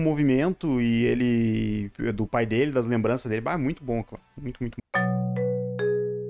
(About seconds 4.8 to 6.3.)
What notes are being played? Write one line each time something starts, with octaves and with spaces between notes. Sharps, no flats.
B2 F#3 C#5
B4
G#4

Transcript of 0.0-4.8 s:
movimento e ele, do pai dele, das lembranças dele, é muito bom lá, muito, muito